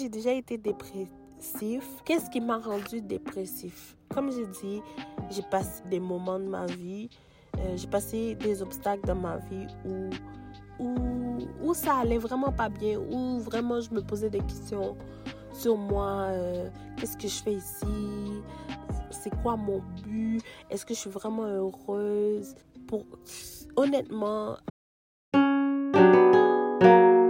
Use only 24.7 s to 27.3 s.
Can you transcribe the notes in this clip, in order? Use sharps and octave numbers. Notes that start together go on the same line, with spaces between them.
C#4
F#3 D4 G4
B3
G#4
F#3 A#3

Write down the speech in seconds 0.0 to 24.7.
j'ai déjà été dépressif. Qu'est-ce qui m'a rendu dépressif? Comme j'ai dit, j'ai passé des moments de ma vie, euh, j'ai passé des obstacles dans ma vie où, où, où ça allait vraiment pas bien, où vraiment je me posais des questions sur moi, euh, qu'est-ce que je fais ici, c'est quoi mon but, est-ce que je suis vraiment heureuse? Pour... Honnêtement,